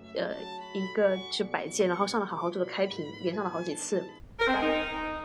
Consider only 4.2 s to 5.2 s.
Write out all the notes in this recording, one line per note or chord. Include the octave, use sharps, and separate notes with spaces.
A#4
C4
G#3
D#4